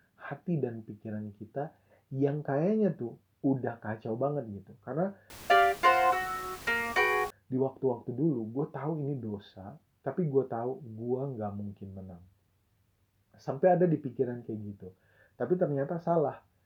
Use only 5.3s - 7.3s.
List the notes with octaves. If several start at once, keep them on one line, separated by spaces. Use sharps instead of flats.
G4 D5 F5
F4 A#4 C5 F#5
F#4 E6
A#3
F#4 G#4 B4 G5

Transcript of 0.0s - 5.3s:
hati dan pikiran kita yang kayaknya tuh udah kacau banget gitu karena